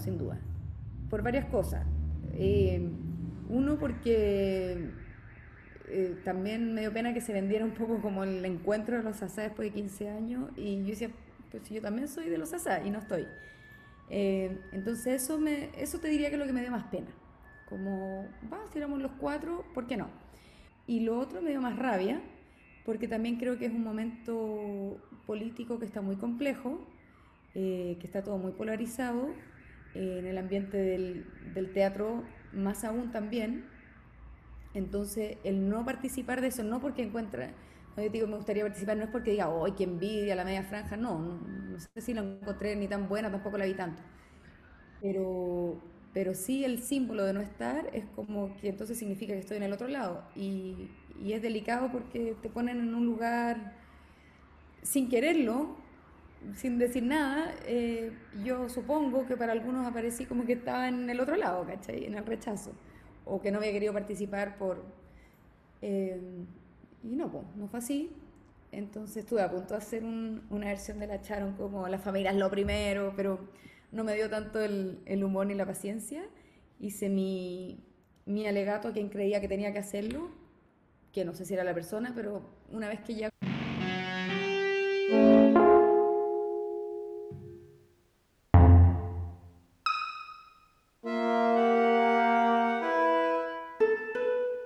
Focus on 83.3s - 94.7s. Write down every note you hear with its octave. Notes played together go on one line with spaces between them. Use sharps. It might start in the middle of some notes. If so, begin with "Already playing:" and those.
C#2 F#2
F#3 F#4
G4
A3 C#4
F4 G#4
F2
D#6
A#3 F4 E5
G4 F#5
E4 B4
A4
B4